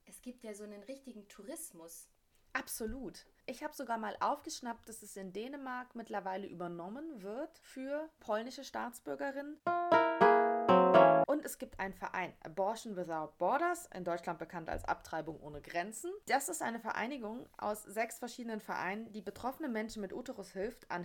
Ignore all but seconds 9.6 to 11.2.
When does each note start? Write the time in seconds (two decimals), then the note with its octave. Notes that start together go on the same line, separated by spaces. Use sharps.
9.67 F4
9.92 E4 A#4
10.21 A#3 G#4 B4
10.69 F#3 C4
10.94 E3 A3 A#3 C#4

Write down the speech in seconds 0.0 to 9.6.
Es gibt ja so einen richtigen Tourismus. Absolut. Ich habe sogar mal aufgeschnappt, dass es in Dänemark mittlerweile übernommen wird für polnische Staatsbürgerinnen.